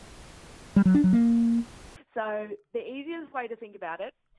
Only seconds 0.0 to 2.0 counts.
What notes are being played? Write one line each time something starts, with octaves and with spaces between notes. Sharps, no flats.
G3
F#3
D4
F#3
A#3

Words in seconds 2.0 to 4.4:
so the easiest way to think about it